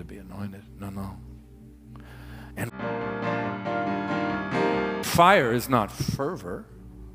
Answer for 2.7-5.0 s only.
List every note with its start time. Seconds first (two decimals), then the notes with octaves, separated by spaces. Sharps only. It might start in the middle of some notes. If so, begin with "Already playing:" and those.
Already playing: C2
2.79 A#2 F3 A#3 D4
3.01 C2
3.22 A#2 F3 A#3 D4
3.44 G2
3.65 D#3 A#3 D4 F4
3.87 G2
4.08 D#3 A#3 D4 F4
4.29 C2
4.51 C3 F3 A#3 D#4
4.73 C2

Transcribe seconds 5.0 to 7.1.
fire is not fervor.